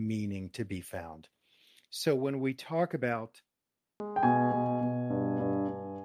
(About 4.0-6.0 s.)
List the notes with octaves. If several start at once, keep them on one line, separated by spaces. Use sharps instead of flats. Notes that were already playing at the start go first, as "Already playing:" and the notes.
Already playing: G#3
G5
B2 G#5
B2
B2
G2
G2
G2